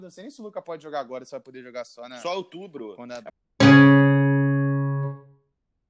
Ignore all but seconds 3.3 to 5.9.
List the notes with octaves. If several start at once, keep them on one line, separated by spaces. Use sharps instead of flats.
C#3 C#4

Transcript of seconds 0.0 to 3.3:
Não sei nem se o Luca pode jogar agora, se vai poder jogar só, né? Só outubro. Quando abrir.